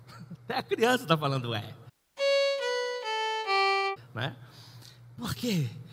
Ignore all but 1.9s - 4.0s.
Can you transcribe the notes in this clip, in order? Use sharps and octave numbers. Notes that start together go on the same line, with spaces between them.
C#5
B4
A4
G4